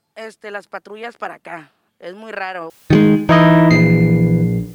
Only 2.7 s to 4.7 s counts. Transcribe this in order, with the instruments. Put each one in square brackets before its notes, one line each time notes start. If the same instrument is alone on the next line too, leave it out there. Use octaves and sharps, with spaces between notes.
[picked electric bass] D#3 F#3 G#3
[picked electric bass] E3 [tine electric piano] D#4 E4 D#5
[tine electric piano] A#1 C7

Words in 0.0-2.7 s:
este, las patrullas para acá. Es muy raro.